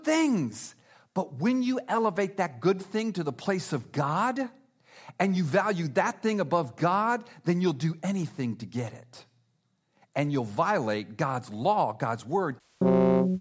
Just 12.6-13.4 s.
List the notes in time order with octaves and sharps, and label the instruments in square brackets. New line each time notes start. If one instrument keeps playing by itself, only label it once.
[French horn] C3 [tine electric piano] F#3